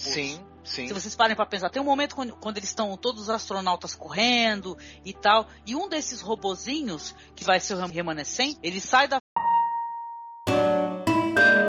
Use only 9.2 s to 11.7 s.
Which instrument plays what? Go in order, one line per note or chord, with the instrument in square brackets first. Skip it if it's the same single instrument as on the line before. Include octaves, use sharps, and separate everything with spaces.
[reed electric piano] A#5
[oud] F#3 D4
E4
[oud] G#3 A#3 D4 [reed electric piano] G6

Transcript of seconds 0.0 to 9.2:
Sim. Sim. Se vocês parem para pensar, tem um momento quando, quando, eles estão todos os astronautas correndo e tal, e um desses robozinhos, que vai ser o remanescente, ele sai da